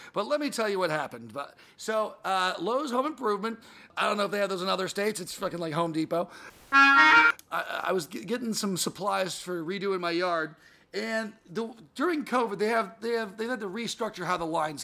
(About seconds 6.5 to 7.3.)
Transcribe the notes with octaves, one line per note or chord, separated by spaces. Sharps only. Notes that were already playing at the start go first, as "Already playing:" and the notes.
C#4
D#4
A#4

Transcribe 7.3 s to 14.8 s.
I, I was g- getting some supplies for redoing my yard. And the, during COVID, they have they have they had to restructure how the lines